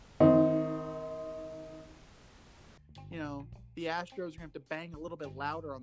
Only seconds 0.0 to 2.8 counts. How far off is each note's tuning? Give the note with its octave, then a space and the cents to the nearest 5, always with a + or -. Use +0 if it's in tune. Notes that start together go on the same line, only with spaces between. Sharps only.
D#3 +5 C4 -15 D#4 +35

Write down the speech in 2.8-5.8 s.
you know, the Astros are going to have to bang a little bit louder on